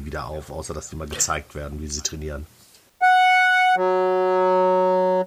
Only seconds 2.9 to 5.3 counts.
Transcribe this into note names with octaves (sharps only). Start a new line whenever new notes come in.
F#5
F#3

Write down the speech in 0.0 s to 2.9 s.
wieder auf, außer dass die mal gezeigt werden, wie sie trainieren.